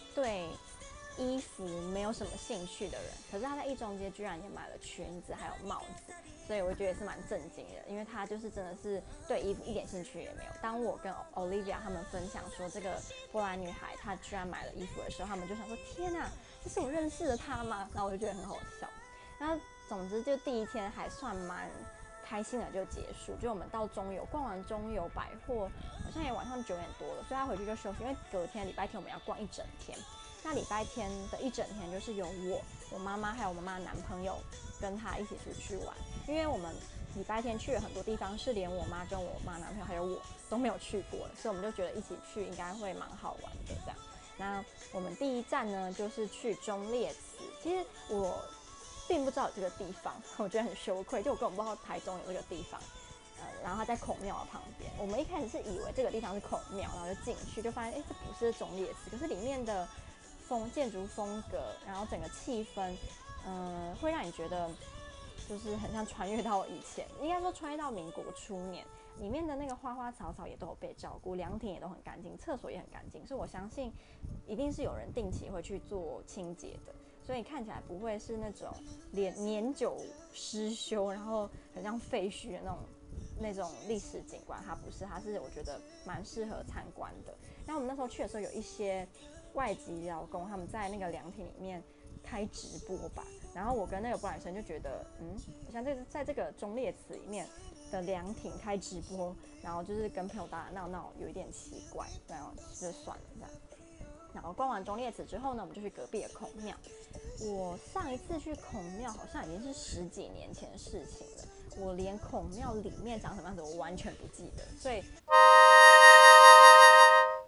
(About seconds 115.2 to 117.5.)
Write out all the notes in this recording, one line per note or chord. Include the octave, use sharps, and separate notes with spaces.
C5 D#5 A#5